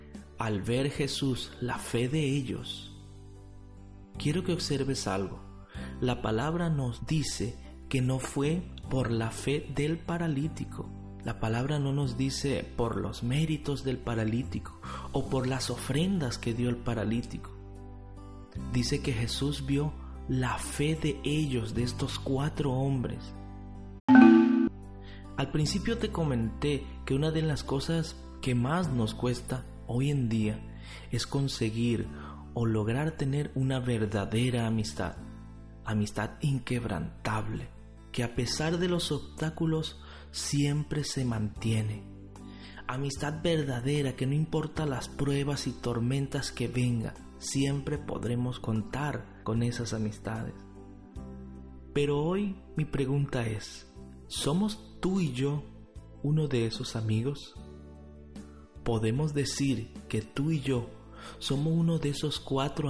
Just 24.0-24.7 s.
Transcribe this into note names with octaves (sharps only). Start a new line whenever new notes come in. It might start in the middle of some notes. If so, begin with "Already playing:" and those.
C4
A#3
E4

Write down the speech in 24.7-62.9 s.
Al principio te comenté que una de las cosas que más nos cuesta hoy en día es conseguir o lograr tener una verdadera amistad, amistad inquebrantable, que a pesar de los obstáculos siempre se mantiene. Amistad verdadera que no importa las pruebas y tormentas que vengan, siempre podremos contar con esas amistades. Pero hoy mi pregunta es, ¿somos tú y yo uno de esos amigos? Podemos decir que tú y yo somos uno de esos cuatro